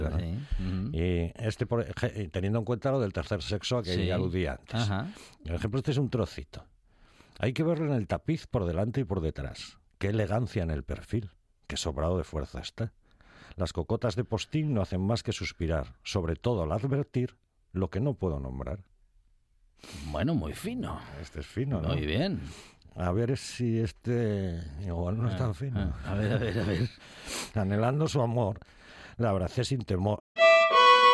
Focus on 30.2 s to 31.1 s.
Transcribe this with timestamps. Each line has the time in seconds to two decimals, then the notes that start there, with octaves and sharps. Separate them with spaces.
30.38 E5 D6
30.72 B4 C#6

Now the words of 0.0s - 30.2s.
Claro, ¿no? Y este, por teniendo en cuenta lo del tercer sexo a que ya aludía antes. Por ejemplo, este es un trocito. Hay que verlo en el tapiz por delante y por detrás. Qué elegancia en el perfil. Qué sobrado de fuerza está. Las cocotas de postín no hacen más que suspirar, sobre todo al advertir lo que no puedo nombrar. Bueno, muy fino. Este es fino, ¿no? Muy bien. A ver si este igual no es tan fino. Ah, A ver, a ver, a ver. Anhelando su amor, la abracé sin temor.